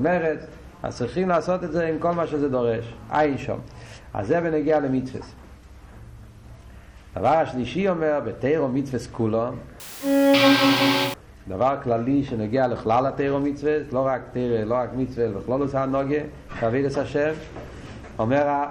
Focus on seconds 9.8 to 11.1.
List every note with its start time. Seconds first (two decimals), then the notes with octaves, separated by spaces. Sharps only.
10.04 C#4
10.34 B2 C4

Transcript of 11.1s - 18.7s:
דבר כללי שנגיע לכלל התירו מצווה, לא רק תירו, לא רק מצווה, בכלול עושה הנוגה, את השם. אומר,